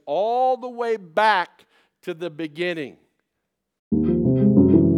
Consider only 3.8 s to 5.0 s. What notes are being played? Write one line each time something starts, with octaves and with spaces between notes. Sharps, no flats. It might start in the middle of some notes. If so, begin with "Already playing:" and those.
D#2
F3
C3
G#3
F#2
E3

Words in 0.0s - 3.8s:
all the way back to the beginning.